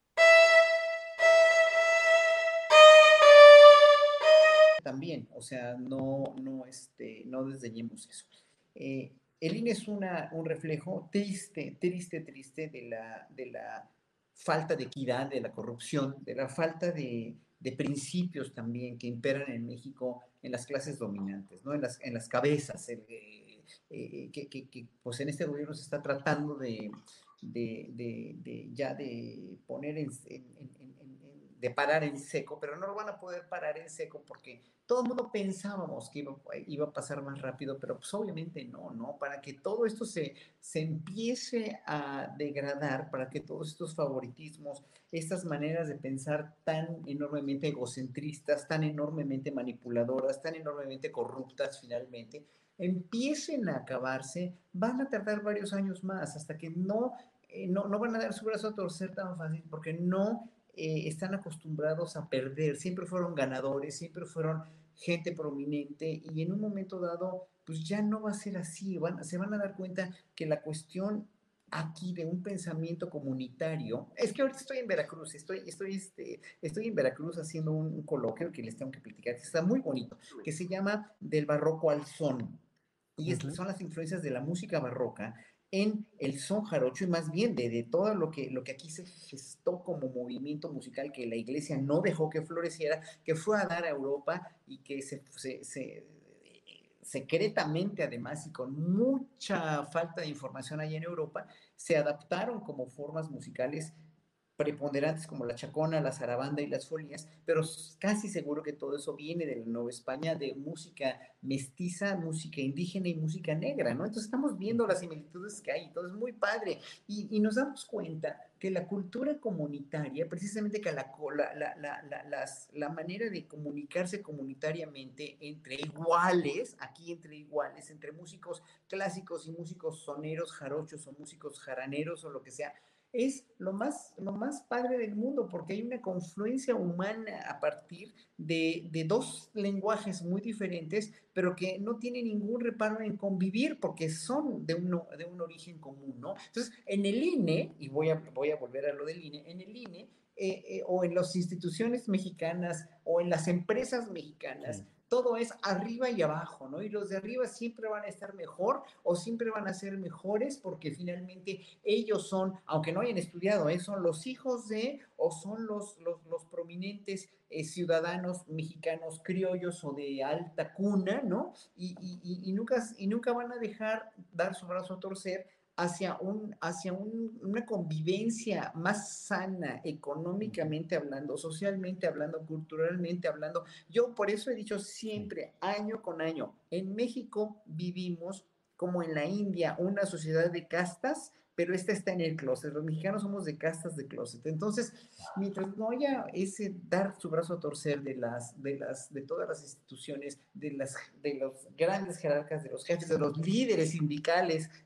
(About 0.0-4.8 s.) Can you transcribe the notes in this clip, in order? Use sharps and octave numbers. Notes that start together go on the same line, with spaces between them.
E5
E5
E5
D#5
D5
D#5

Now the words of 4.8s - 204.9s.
También, o sea, no, no, este, no desdeñemos eso. Eh, el INE es una, un reflejo triste, triste, triste de la, de la falta de equidad, de la corrupción, de la falta de, de principios también que imperan en México en las clases dominantes, ¿no? en, las, en las cabezas, eh, eh, que, pues en este gobierno se está tratando de, de, de ya de poner en de parar en seco, pero no lo van a poder parar en seco porque todo el mundo pensábamos que iba, a pasar más rápido, pero pues obviamente no, ¿no? Para que todo esto se, se empiece a degradar, para que todos estos favoritismos, estas maneras de pensar tan enormemente egocentristas, tan enormemente manipuladoras, tan enormemente corruptas finalmente, empiecen a acabarse, van a tardar varios años más hasta que no, eh, no, no van a dar su brazo a torcer tan fácil porque no eh, están acostumbrados a perder, siempre fueron ganadores, siempre fueron gente prominente y en un momento dado, pues ya no va a ser así, van, se van a dar cuenta que la cuestión aquí de un pensamiento comunitario, es que ahorita estoy en Veracruz, estoy, estoy, este, estoy en Veracruz haciendo un, un coloquio que les tengo que platicar, que está muy bonito, que se llama Del Barroco al Son. Y uh -huh. son las influencias de la música barroca en el son jarocho y más bien de, todo lo que, lo que aquí se gestó como movimiento musical que la iglesia no dejó que floreciera, que fue a dar a Europa y que se secretamente además y con mucha falta de información allá en Europa, se adaptaron como formas musicales preponderantes como la chacona, la zarabanda y las folias, pero casi seguro que todo eso viene de la Nueva España, de música mestiza, música indígena y música negra, ¿no? Entonces estamos viendo las similitudes que hay, todo es muy padre, y, nos damos cuenta que la cultura comunitaria, precisamente que la, la, la, la manera de comunicarse comunitariamente entre iguales, aquí entre iguales, entre músicos clásicos y músicos soneros, jarochos o músicos jaraneros o lo que sea, es lo más, lo más padre del mundo, porque hay una confluencia humana a partir de, de, dos lenguajes muy diferentes, pero que no tienen ningún reparo en convivir, porque son de, uno, de un origen común, ¿no? Entonces, en el INE, y voy a, voy a volver a lo del INE, en el INE, eh, eh, o en las instituciones mexicanas, o en las empresas mexicanas, todo es arriba y abajo, ¿no? Y los de arriba siempre van a estar mejor o siempre van a ser mejores porque finalmente ellos son, aunque no hayan estudiado, ¿eh? son los hijos de o son los, los, los prominentes eh, ciudadanos mexicanos criollos o de alta cuna, ¿no? Y, y, y, nunca, y nunca van a dejar dar su brazo a torcer hacia, un, hacia un, una convivencia más sana, económicamente hablando, socialmente hablando, culturalmente hablando. Yo por eso he dicho siempre, año con año, en México vivimos como en la India, una sociedad de castas, pero esta está en el closet. Los mexicanos somos de castas de closet. Entonces, mientras no haya ese dar su brazo a torcer de las, de las, de todas las instituciones, de las, de los grandes jerarcas, de los jefes, de los líderes sindicales,